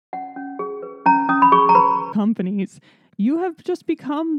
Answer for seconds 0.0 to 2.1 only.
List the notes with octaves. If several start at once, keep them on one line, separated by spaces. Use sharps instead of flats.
C#4 F#5
C#4
G#4
B4
C#4 A#5
C#4 D#6
B5
G#4 C#6
A#5
B4 B5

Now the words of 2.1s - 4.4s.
companies you have just become